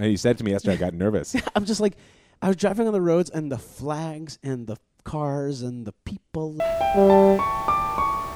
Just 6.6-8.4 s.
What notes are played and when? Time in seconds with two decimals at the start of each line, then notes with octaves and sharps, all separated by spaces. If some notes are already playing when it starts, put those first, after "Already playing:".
Already playing: E5
6.81 G5
6.95 G3
7.10 A5
7.39 C#6
7.68 D6
7.98 C#6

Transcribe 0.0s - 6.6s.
And you said to me yesterday, I got nervous. I'm just like, I was driving on the roads and the flags and the cars and the people